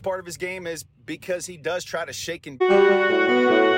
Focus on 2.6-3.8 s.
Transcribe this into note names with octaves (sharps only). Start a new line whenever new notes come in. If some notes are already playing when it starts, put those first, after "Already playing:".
Already playing: F#4
G3
G3
A2
B3
A2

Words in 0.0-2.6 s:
part of his game is because he does try to shake and